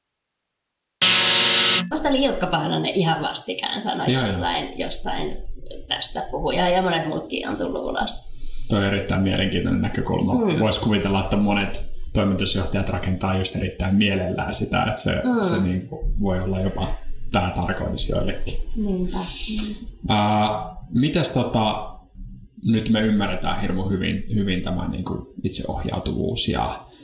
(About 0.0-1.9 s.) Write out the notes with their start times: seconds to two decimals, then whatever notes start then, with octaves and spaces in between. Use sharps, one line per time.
1.02 A#2 F#3